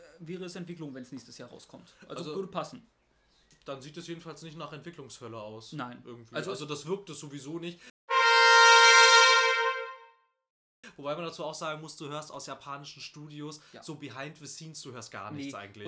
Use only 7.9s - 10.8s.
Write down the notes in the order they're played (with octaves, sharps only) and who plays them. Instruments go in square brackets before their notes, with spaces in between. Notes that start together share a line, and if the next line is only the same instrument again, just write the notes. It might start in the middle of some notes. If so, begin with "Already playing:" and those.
[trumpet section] A#4 C5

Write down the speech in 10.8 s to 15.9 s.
Wobei man dazu auch sagen muss, du hörst aus japanischen Studios Ja. so behind the scenes, du hörst gar nichts Nee, eigentlich.